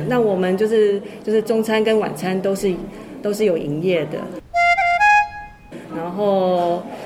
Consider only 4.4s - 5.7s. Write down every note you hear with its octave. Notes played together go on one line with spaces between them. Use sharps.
F5
G5
F5
G#5